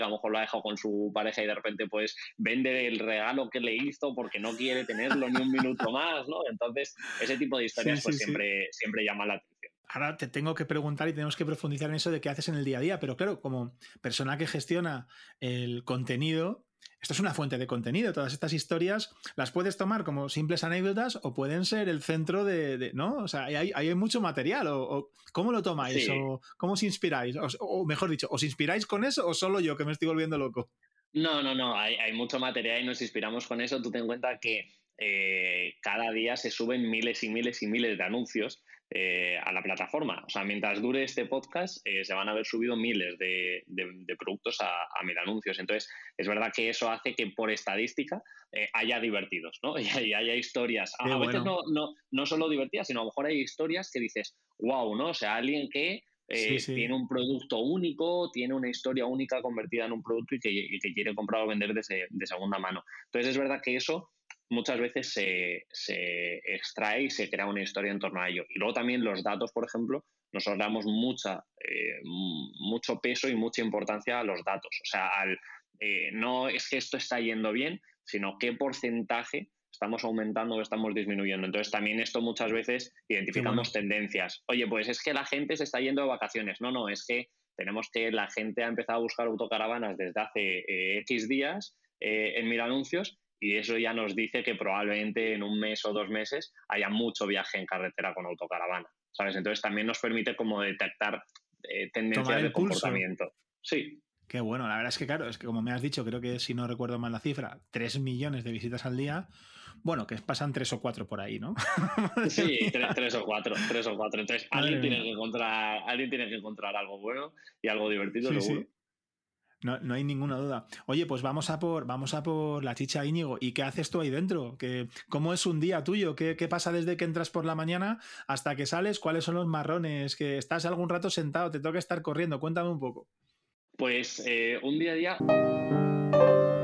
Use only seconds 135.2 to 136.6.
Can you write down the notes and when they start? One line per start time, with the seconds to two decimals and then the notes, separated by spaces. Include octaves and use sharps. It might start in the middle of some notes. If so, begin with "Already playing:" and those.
Already playing: C3 D#3 G3
135.29 D#5
135.71 D3 G3
136.13 D5
136.20 C5
136.27 D5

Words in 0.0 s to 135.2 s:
a lo mejor lo ha dejado con su pareja y de repente pues vende el regalo que le hizo porque no quiere tenerlo ni un minuto más, ¿no? Entonces, ese tipo de historias pues siempre, siempre llama la atención. Ahora te tengo que preguntar y tenemos que profundizar en eso de qué haces en el día a día, pero claro, como persona que gestiona el contenido, esto es una fuente de contenido. Todas estas historias las puedes tomar como simples anécdotas o pueden ser el centro de. ¿No? O sea, hay, hay mucho material. O, ¿Cómo lo tomáis? O, ¿Cómo os inspiráis? O, mejor dicho, ¿os inspiráis con eso o solo yo que me estoy volviendo loco? No, no, no. Hay, hay mucho material y nos inspiramos con eso. Tú ten en cuenta que eh, cada día se suben miles y miles y miles de anuncios eh, a la plataforma. O sea, mientras dure este podcast, eh, se van a haber subido miles de, productos a, mil anuncios. Entonces, es verdad que eso hace que por estadística haya divertidos, ¿no? Y, haya historias. a, veces no, no, solo divertidas, sino a lo mejor hay historias que dices, wow, ¿no? O sea, alguien que tiene un producto único, tiene una historia única convertida en un producto y que, quiere comprar o vender de, de, segunda mano. Entonces es verdad que eso muchas veces se, extrae y se crea una historia en torno a ello. Y luego también los datos, por ejemplo, nosotros damos mucha, eh, mucho peso y mucha importancia a los datos. O sea, al, eh, no es que esto está yendo bien, sino qué porcentaje estamos aumentando o estamos disminuyendo. Entonces, también esto muchas veces identificamos tendencias. Oye, pues es que la gente se está yendo de vacaciones. No, no, es que tenemos que la gente ha empezado a buscar autocaravanas desde hace eh, X días en mil anuncios y eso ya nos dice que probablemente en un mes o dos meses haya mucho viaje en carretera con autocaravana, ¿sabes? Entonces también nos permite como detectar eh, tendencias de comportamiento. Sí. Qué bueno, la verdad es que claro, es que como me has dicho, creo que si no recuerdo mal la cifra, 3 millones de visitas al día, bueno, que pasan tres o cuatro por ahí, ¿no? sí, tres, o cuatro, tres o cuatro. Entonces, alguien tiene, que encontrar, alguien tiene que encontrar algo bueno y algo divertido, seguro. No, no, hay ninguna duda. Oye, pues vamos a por, vamos a por la chicha Íñigo. ¿Y qué haces tú ahí dentro? ¿Qué, ¿Cómo es un día tuyo? ¿Qué, ¿Qué, pasa desde que entras por la mañana hasta que sales? ¿Cuáles son los marrones? ¿Que estás algún rato sentado? ¿Te toca estar corriendo? Cuéntame un poco. Pues eh, un día a día,